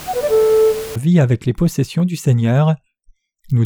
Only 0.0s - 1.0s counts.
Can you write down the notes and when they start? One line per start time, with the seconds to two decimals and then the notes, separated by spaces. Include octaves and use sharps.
0.07 F#5
0.14 B4
0.22 D5
0.29 A4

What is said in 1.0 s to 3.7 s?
vie avec les possessions du Seigneur. Nous